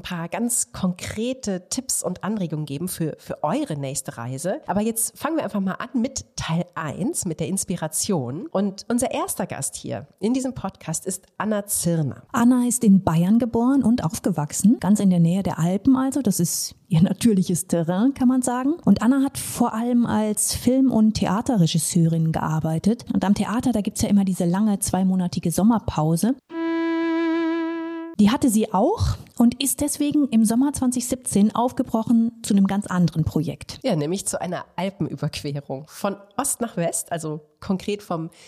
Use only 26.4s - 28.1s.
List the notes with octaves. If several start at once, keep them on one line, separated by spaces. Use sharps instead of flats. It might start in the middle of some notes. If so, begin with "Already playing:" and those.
E4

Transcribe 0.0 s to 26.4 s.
paar ganz konkrete Tipps und Anregungen geben für, für eure nächste Reise. Aber jetzt fangen wir einfach mal an mit Teil 1, mit der Inspiration. Und unser erster Gast hier in diesem Podcast ist Anna Zirner. Anna ist in Bayern geboren und aufgewachsen, ganz in der Nähe der Alpen also. Das ist ihr natürliches Terrain, kann man sagen. Und Anna hat vor allem als Film- und Theaterregisseurin gearbeitet. Und am Theater, da gibt's ja immer diese lange zweimonatige Sommerpause.